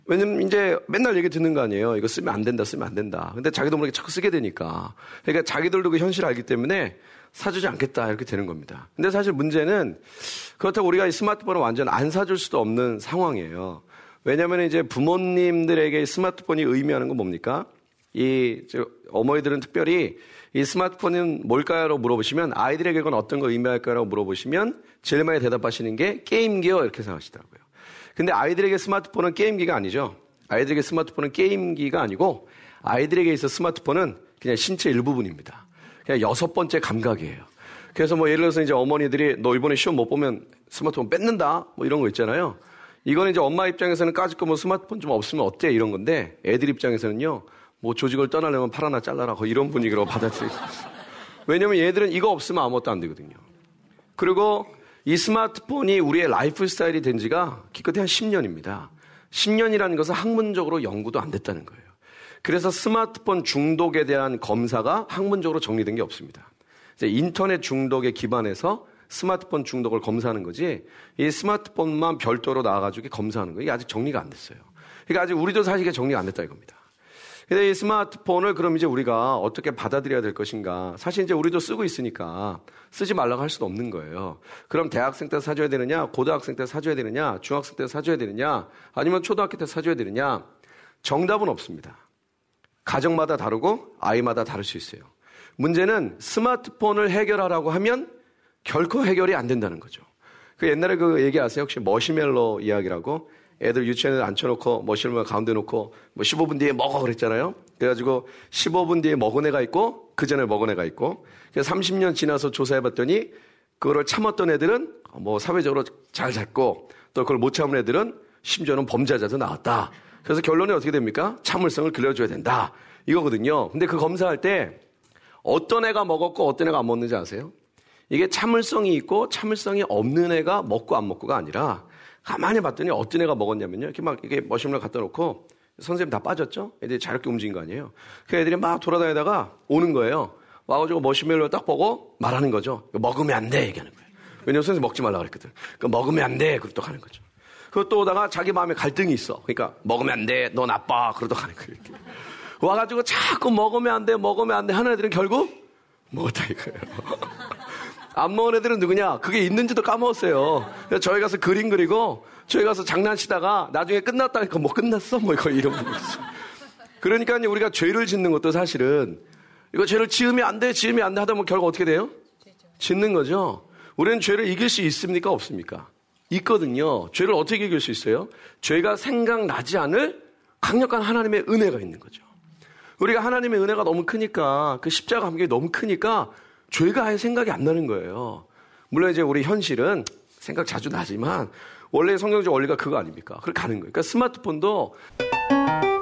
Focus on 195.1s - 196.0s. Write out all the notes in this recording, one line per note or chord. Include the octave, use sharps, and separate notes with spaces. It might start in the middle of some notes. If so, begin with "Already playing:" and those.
B4
A5
C#4
D#3
G4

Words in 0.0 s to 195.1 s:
왜냐면 이제 맨날 얘기 듣는 거 아니에요. 이거 쓰면 안 된다, 쓰면 안 된다. 근데 자기도 모르게 자꾸 쓰게 되니까. 그러니까 자기들도 그 현실을 알기 때문에 사주지 않겠다, 이렇게 되는 겁니다. 근데 사실 문제는 그렇다고 우리가 이 스마트폰을 완전 안 사줄 수도 없는 상황이에요. 왜냐면 이제 부모님들에게 스마트폰이 의미하는 건 뭡니까? 이 어머니들은 특별히 이 스마트폰은 뭘까요?라고 물어보시면 아이들에게 건 어떤 거 의미할까요?라고 물어보시면 제일 많이 대답하시는 게 게임기요 이렇게 생각하시더라고요. 근데 아이들에게 스마트폰은 게임기가 아니죠. 아이들에게 스마트폰은 게임기가 아니고 아이들에게 있어 스마트폰은 그냥 신체 일부분입니다. 그냥 여섯 번째 감각이에요. 그래서 뭐 예를 들어서 이제 어머니들이 너 이번에 시험 못 보면 스마트폰 뺏는다 뭐 이런 거 있잖아요. 이거는 이제 엄마 입장에서는 까짓 거 뭐 스마트폰 좀 없으면 어때 이런 건데 애들 입장에서는요 뭐 조직을 떠나려면 팔 하나 잘라라 이런 분위기로 받아들이고 왜냐면 얘들은 이거 없으면 아무것도 안 되거든요. 그리고 이 스마트폰이 우리의 라이프 스타일이 된 지가 기껏해 한 10년입니다. 10년이라는 것은 학문적으로 연구도 안 됐다는 거예요. 그래서 스마트폰 중독에 대한 검사가 학문적으로 정리된 게 없습니다. 인터넷 중독에 기반해서 스마트폰 중독을 검사하는 거지 이 스마트폰만 별도로 나와가지고 검사하는 거 이게 아직 정리가 안 됐어요. 그러니까 아직 우리도 사실 이게 정리가 안 됐다 이겁니다. 근데 이 스마트폰을 그럼 이제 우리가 어떻게 받아들여야 될 것인가. 사실 이제 우리도 쓰고 있으니까 쓰지 말라고 할 수도 없는 거예요. 그럼 대학생 때 사줘야 되느냐, 고등학생 때 사줘야 되느냐, 중학생 때 사줘야 되느냐, 아니면 초등학교 때 사줘야 되느냐. 정답은 없습니다. 가정마다 다르고 아이마다 다를 수 있어요. 문제는 스마트폰을 해결하라고 하면 결코 해결이 안 된다는 거죠. 그 옛날에 그 얘기 아세요? 혹시 머시멜로 이야기라고? 애들 유치원에 앉혀놓고 머시멜로 가운데 놓고 뭐 15분 뒤에 먹어 그랬잖아요. 그래가지고 15분 뒤에 먹은 애가 있고 그 전에 먹은 애가 있고 그래서 30년 지나서 조사해봤더니 그거를 참았던 애들은 뭐 사회적으로 잘 잤고 또 그걸 못 참은 애들은 심지어는 범죄자도 나왔다. 그래서 결론이 어떻게 됩니까? 참을성을 길러줘야 된다. 이거거든요. 근데 그 검사할 때 어떤 애가 먹었고 어떤 애가 안 먹는지 아세요? 이게 참을성이 있고 참을성이 없는 애가 먹고 안 먹고가 아니라 가만히 봤더니 어떤 애가 먹었냐면요. 이렇게 막 이게 머신을 갖다 놓고 선생님 다 빠졌죠? 애들이 자유롭게 움직인 거 아니에요. 그 애들이 막 돌아다니다가 오는 거예요. 와가지고 머시멜로 딱 보고 말하는 거죠. 먹으면 안 돼. 얘기하는 거예요. 왜냐면 선생님 먹지 말라 그랬거든. 그러니까 먹으면 안 돼. 그러고 또 가는 거죠. 그것도 오다가 자기 마음에 갈등이 있어. 그러니까 먹으면 안 돼. 너 나빠. 그러다 가는 거예요. 이렇게. 와가지고 자꾸 먹으면 안 돼. 먹으면 안 돼. 하는 애들은 결국 먹었다 이거예요. 안 먹은 애들은 누구냐? 그게 있는지도 까먹었어요. 그래서 저희 가서 그림 그리고 저희 가서 장난치다가 나중에 끝났다니까 뭐 끝났어? 뭐 이거 이런 거 있어. 그러니까 우리가 죄를 짓는 것도 사실은 이거 죄를 지으면 안 돼, 지으면 안 돼 하다 보면 결국 어떻게 돼요? 짓는 거죠. 우리는 죄를 이길 수 있습니까? 없습니까? 있거든요. 죄를 어떻게 이길 수 있어요? 죄가 생각나지 않을 강력한 하나님의 은혜가 있는 거죠. 우리가 하나님의 은혜가 너무 크니까 그 십자가 감격이 너무 크니까 죄가 아예 생각이 안 나는 거예요. 물론 이제 우리 현실은 생각 자주 나지만 원래 성경적 원리가 그거 아닙니까? 그렇게 가는 거예요. 그러니까 스마트폰도